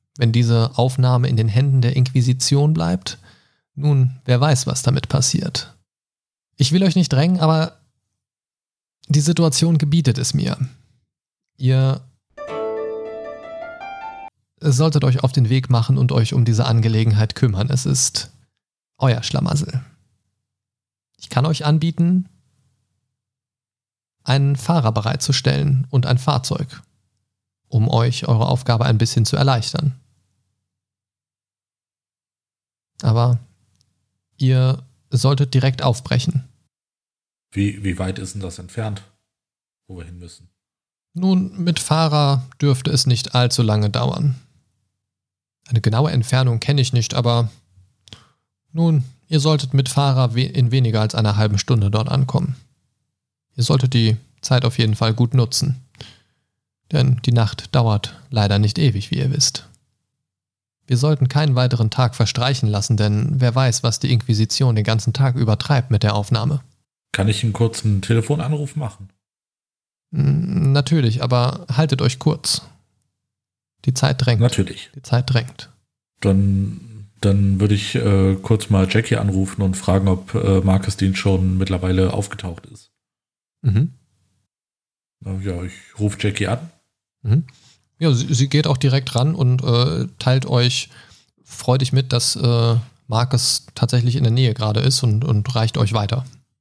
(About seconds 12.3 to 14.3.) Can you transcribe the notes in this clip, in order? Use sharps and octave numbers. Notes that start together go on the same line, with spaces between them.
D5
A2 E3 A3 D4 E5
D5
E5
D5
E5
F5
G5
A5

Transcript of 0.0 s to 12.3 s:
wenn diese Aufnahme in den Händen der Inquisition bleibt, nun, wer weiß, was damit passiert. Ich will euch nicht drängen, aber die Situation gebietet es mir. Ihr